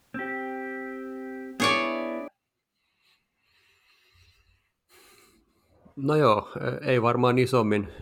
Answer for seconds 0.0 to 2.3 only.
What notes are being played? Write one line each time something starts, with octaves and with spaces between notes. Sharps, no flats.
C4 G4
B3 D4 E4 G#4 C#5 D5